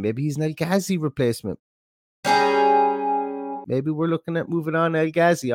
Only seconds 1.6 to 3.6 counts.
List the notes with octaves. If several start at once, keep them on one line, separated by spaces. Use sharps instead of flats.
G3 C#4 G#4 A#5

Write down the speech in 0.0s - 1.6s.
Maybe he's an El Ghazi replacement.